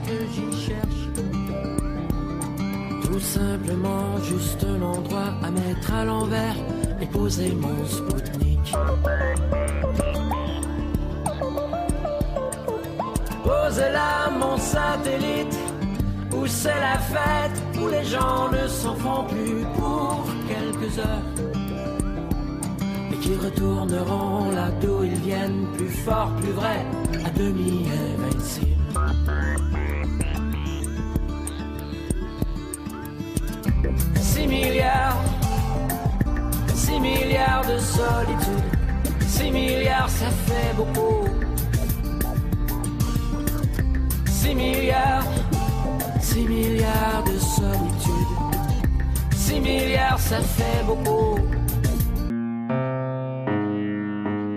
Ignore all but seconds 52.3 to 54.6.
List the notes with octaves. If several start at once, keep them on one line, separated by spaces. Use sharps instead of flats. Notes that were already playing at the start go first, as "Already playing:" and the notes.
Already playing: A#2
C3
G#2
G#2